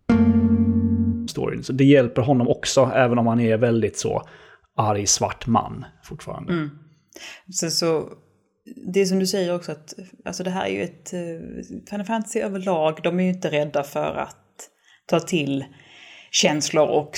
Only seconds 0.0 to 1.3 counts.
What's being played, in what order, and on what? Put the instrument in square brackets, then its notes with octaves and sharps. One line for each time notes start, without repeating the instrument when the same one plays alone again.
[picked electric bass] F#2 A3 A#3